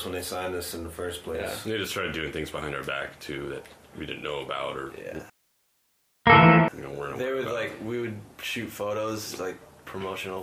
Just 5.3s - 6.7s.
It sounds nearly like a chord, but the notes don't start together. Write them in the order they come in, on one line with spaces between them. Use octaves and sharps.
A#3 A4 E3 A3 F3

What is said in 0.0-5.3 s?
when they signed us in the first place. Yeah. They just started doing things behind our back too that we didn't know about or Yeah.